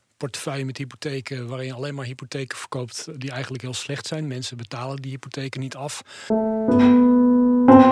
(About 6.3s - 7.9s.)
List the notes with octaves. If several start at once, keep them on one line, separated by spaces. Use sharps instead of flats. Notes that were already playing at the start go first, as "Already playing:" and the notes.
Already playing: A3
B3
C4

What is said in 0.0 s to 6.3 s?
portefeuille met hypotheken waarin je alleen maar hypotheken verkoopt die eigenlijk heel slecht zijn. Mensen betalen die hypotheken niet af.